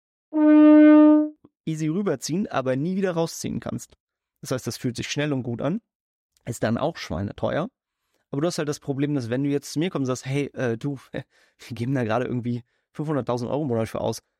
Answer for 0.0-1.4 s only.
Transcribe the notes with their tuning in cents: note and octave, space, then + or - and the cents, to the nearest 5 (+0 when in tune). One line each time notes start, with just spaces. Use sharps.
D#4 -45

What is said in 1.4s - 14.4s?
easy rüberziehen, aber nie wieder rausziehen kannst. Das heißt, das fühlt sich schnell und gut an, ist dann auch schweineteuer. Aber du hast halt das Problem, dass wenn du jetzt zu mir kommst und sagst, hey, äh, du, wir geben da gerade irgendwie 500.000 Euro im Monat für aus,